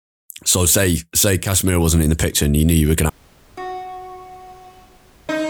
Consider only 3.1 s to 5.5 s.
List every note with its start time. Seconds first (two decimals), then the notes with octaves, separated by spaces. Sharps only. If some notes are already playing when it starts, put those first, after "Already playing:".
3.57 F#4
5.29 D#4